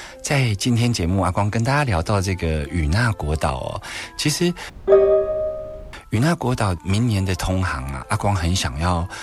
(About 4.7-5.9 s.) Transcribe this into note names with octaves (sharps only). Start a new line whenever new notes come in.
G4 C#5 D#5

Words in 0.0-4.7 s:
在今天节目，阿光跟大家聊到这个与那国岛哦。其实